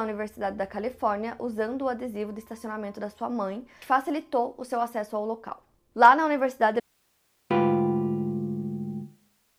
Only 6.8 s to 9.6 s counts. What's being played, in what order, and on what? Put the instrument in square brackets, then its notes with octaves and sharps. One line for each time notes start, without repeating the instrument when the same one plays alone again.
[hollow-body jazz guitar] D2 G#2 F4 G4 B4